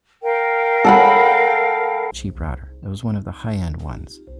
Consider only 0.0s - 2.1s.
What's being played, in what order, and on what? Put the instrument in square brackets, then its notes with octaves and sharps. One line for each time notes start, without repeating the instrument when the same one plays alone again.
[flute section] A#4 F5 G5
[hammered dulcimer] A4 F#5 B5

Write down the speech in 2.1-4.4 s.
cheap router, it was one of the high end ones,